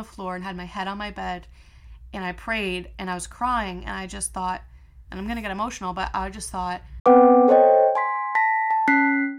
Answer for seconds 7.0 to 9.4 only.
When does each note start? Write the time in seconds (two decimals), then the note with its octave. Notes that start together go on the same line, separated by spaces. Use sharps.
7.06 B3 C4 B4 F#5 G5 D6
7.48 A4 C5 C#5 D#5 G5
7.95 G#5 C6 B6
8.35 A5 A#6 B6
8.70 A5
8.88 C#4 F#6 B6 C7